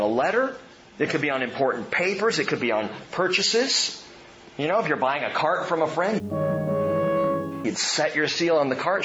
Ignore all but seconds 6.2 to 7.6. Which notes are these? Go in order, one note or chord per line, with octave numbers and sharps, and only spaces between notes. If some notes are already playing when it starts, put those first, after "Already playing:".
Already playing: G2 G#3
D#3 C#5
G2
G#3 C#5
E3
G2
C#4
C#4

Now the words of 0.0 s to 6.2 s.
a letter, it could be on important papers, it could be on purchases. You know, if you're buying a cart from a friend,